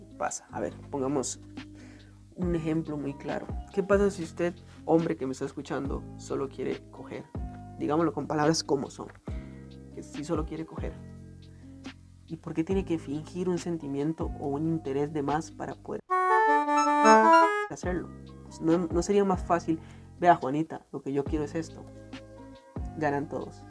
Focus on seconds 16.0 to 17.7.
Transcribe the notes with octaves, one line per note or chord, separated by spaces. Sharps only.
F#4
A4
D4
D4
E6
D4
A3 E6
E4
F6
G#4